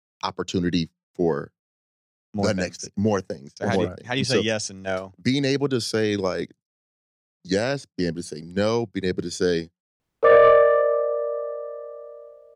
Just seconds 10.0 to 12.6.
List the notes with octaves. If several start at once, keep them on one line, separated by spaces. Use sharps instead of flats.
A#4 C5 D5 D#5 D6 A6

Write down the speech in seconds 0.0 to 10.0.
opportunity for more the things. next more things. So how do more you, things. how do you say so yes and no? Being able to say like yes, being able to say no, being able to say